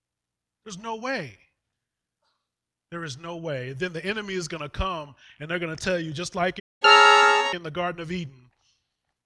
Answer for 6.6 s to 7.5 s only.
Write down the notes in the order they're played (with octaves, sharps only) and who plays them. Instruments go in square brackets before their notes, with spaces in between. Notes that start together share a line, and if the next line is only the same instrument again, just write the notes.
[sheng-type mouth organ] G#4 A5 [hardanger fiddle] C#5 A#5 [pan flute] E6 [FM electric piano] F6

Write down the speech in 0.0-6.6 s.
There's no way. There is no way. Then the enemy is going to come and they're going to tell you, just like